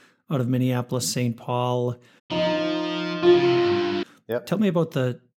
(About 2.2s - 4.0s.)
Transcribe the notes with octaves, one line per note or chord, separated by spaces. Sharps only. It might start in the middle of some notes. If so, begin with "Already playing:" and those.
F3 D#4
F3 F4
C#3
C3
G#2
G2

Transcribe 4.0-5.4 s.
Yep. Tell me about the